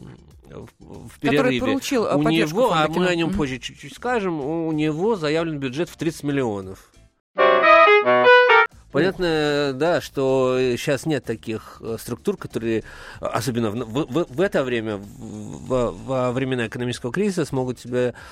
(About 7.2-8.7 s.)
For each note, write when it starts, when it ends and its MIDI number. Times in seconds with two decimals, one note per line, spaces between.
7.38 7.57 48
7.38 7.57 54
7.38 7.57 55
7.38 7.57 60
7.38 7.57 62
7.38 7.57 66
7.63 7.86 64
7.63 7.86 75
7.86 7.98 68
8.04 8.23 47
8.24 8.47 71
8.48 8.60 67
8.48 8.60 69
8.48 8.60 70